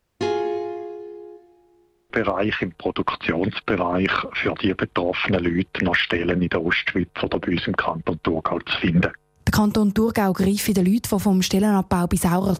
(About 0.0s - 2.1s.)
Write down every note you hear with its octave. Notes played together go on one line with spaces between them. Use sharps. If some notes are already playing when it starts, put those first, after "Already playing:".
F4 F#4 G#4